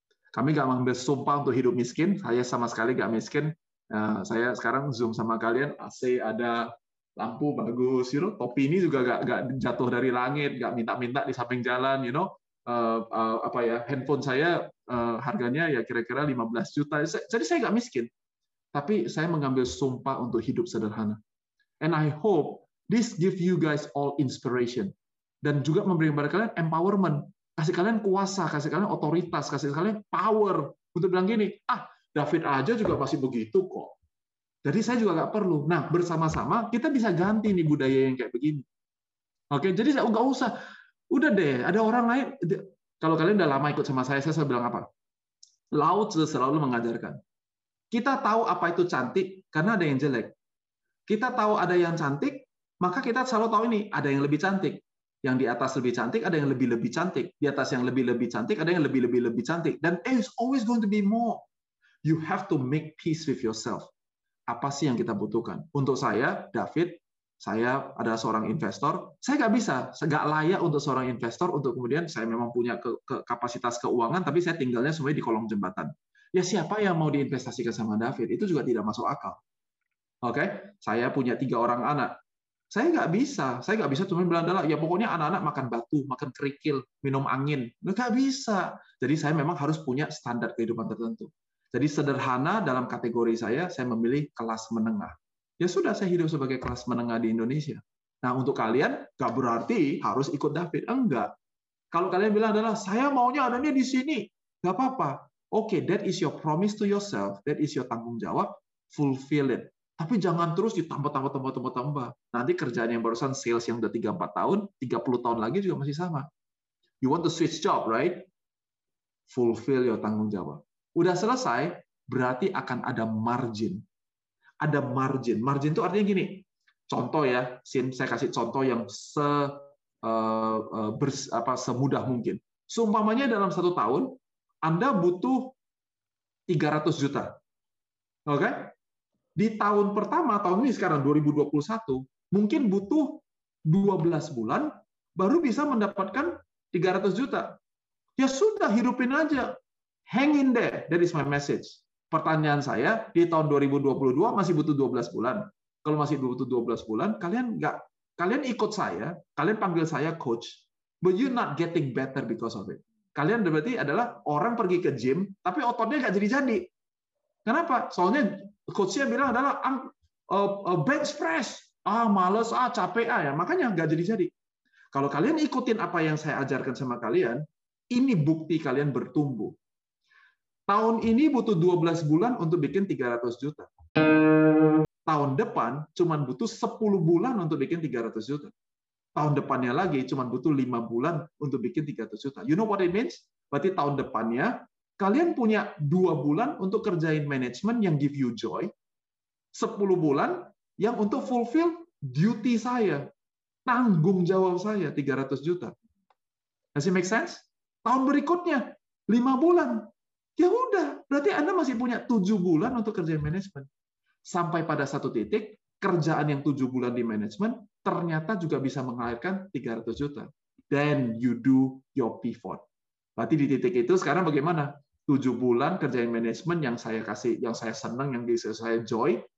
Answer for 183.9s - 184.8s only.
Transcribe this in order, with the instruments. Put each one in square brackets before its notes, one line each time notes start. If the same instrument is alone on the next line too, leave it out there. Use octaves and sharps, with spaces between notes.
[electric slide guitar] D#3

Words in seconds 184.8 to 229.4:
Tahun depan cuma butuh 10 bulan untuk bikin 300 juta. tahun depannya lagi cuma butuh lima bulan untuk bikin 300 juta. You know what it means? Berarti tahun depannya kalian punya dua bulan untuk kerjain manajemen yang give you joy, 10 bulan yang untuk fulfill duty saya, tanggung jawab saya 300 juta. Does it make sense? Tahun berikutnya, lima bulan. Ya udah, berarti Anda masih punya tujuh bulan untuk kerja manajemen. Sampai pada satu titik, kerjaan yang tujuh bulan di manajemen ternyata juga bisa mengalirkan 300 juta. Then you do your pivot. Berarti di titik itu sekarang bagaimana? Tujuh bulan kerjain manajemen yang saya kasih, yang saya senang, yang bisa saya joy,